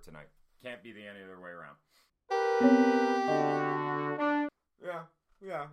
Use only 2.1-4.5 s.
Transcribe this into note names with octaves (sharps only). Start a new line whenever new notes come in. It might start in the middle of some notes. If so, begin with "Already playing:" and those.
G4 A#4 B4
B3 C4 C#5
D3 F#4 D#5
D4